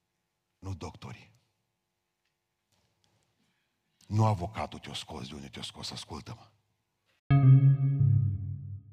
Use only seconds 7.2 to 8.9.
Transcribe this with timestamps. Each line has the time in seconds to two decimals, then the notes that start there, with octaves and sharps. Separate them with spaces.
7.31 C#3
7.43 C3
7.55 C#3
8.00 G#2
8.17 G2